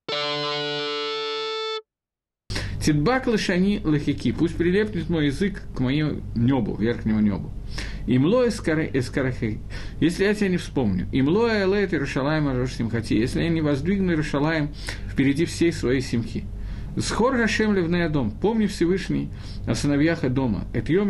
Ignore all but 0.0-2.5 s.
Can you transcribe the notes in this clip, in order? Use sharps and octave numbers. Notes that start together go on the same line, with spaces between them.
A4 D5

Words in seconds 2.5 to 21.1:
Тидбак лошани лахики. Пусть прилепнет мой язык к моему небу, верхнему небу. Имло эскарахи, если я тебя не вспомню. Имло элэт Иерушалаем Арош Симхати, если я не воздвигну Иерушалаем впереди всей своей симхи. Схор Гашем Левнея дом. Помни Всевышний о сыновьях дома. Это Йом